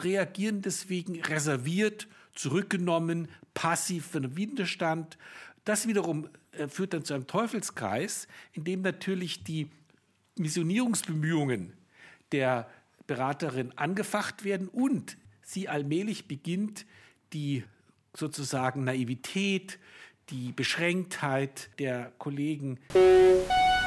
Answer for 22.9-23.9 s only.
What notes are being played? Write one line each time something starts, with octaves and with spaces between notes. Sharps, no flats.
F#3
F#5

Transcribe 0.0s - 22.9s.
reagieren deswegen reserviert, zurückgenommen, passiv einen Widerstand. Das wiederum äh, führt dann zu einem Teufelskreis, in dem natürlich die Missionierungsbemühungen der Beraterin angefacht werden und sie allmählich beginnt, die sozusagen Naivität, die Beschränktheit der Kollegen